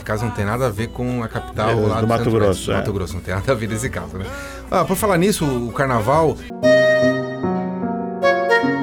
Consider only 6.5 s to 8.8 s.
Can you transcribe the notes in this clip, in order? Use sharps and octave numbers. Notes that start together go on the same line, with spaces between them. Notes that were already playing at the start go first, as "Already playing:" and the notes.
Already playing: F#3 A#3
C3 D#5
C3
F#3
A#3
F4 C#5
A#4
C#3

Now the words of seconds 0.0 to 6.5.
caso não tem nada a ver com a capital É, lá do Mato Grosso, do é. Mato Grosso, não tem nada a ver nesse caso, né? Ah, por falar nisso, o carnaval